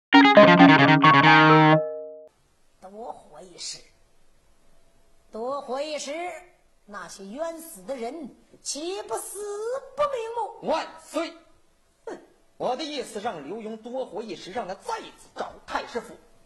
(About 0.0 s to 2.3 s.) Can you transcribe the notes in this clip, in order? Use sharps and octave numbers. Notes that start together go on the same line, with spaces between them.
C#4 A#4
G#4
G#3 D#5
D#3
F3
F3 C#4
D#3
C#3 G#4
D#3
D#3 C#6
C#3
D#3 G#5
A#4
D#5